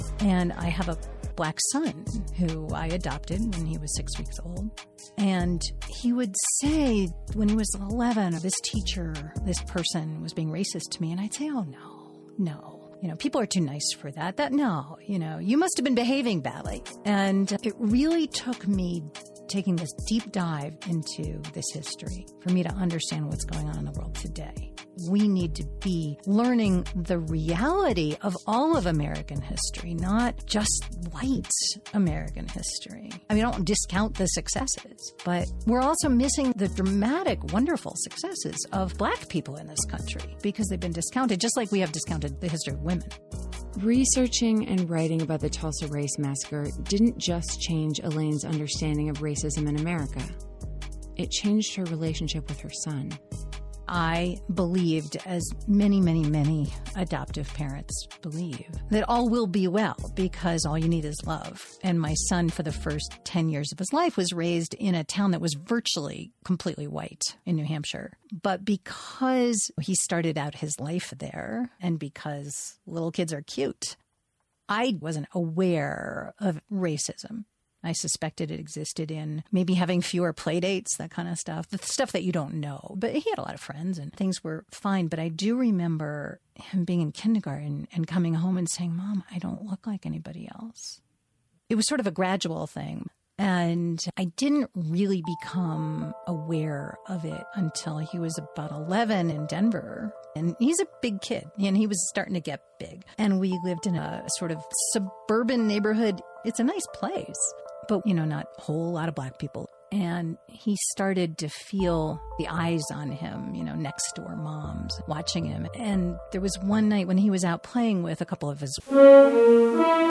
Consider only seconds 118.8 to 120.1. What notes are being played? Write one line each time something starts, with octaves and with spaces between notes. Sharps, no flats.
C#4
A#3
E4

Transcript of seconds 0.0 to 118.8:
And I have a black son who I adopted when he was six weeks old. And he would say when he was 11, of this teacher, this person was being racist to me. And I'd say, oh, no, no. You know, people are too nice for that. That, no, you know, you must have been behaving badly. And it really took me taking this deep dive into this history for me to understand what's going on in the world today we need to be learning the reality of all of American history, not just white American history. I mean, I don't discount the successes, but we're also missing the dramatic, wonderful successes of black people in this country because they've been discounted, just like we have discounted the history of women. Researching and writing about the Tulsa Race Massacre didn't just change Elaine's understanding of racism in America, it changed her relationship with her son. I believed, as many, many, many adoptive parents believe, that all will be well because all you need is love. And my son, for the first 10 years of his life, was raised in a town that was virtually completely white in New Hampshire. But because he started out his life there and because little kids are cute, I wasn't aware of racism. I suspected it existed in maybe having fewer play dates, that kind of stuff, the stuff that you don't know. But he had a lot of friends and things were fine. But I do remember him being in kindergarten and coming home and saying, Mom, I don't look like anybody else. It was sort of a gradual thing. And I didn't really become aware of it until he was about 11 in Denver. And he's a big kid and he was starting to get big. And we lived in a sort of suburban neighborhood. It's a nice place but, you know, not a whole lot of black people. And he started to feel the eyes on him, you know, next door moms watching him. And there was one night when he was out playing with a couple of his